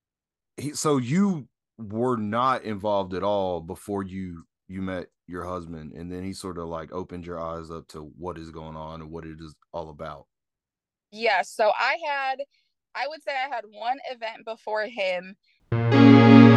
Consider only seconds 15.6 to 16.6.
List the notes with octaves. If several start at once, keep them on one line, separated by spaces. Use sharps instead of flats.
A#2
A#3 C#4 G#4
A#2
A#3 C#4 G#4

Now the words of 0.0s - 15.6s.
he, so you were not involved at all before you you met your husband, and then he sort of like opened your eyes up to what is going on and what it is all about. Yeah. So I had I would say I had one event before him,